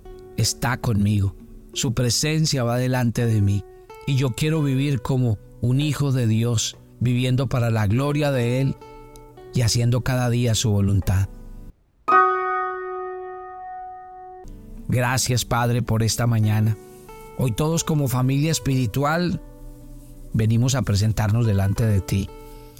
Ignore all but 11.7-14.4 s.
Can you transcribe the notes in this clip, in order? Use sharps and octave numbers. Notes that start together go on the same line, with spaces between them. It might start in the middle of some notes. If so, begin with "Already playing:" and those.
F#4 D#6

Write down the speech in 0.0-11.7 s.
está conmigo. Su presencia va delante de mí. Y yo quiero vivir como un hijo de Dios, viviendo para la gloria de Él y haciendo cada día su voluntad.